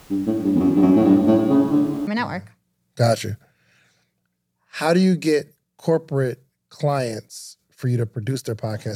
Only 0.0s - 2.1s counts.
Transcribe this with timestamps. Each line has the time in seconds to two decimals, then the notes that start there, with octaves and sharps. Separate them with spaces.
0.10 G2
0.26 A2
0.44 G2
0.55 E2
0.60 F#2
0.76 G2
0.82 F#2
0.96 A2
1.04 G2
1.27 A2
1.50 C#3
1.71 D3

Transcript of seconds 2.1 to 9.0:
my network Gotcha. How do you get corporate clients for you to produce their podcast?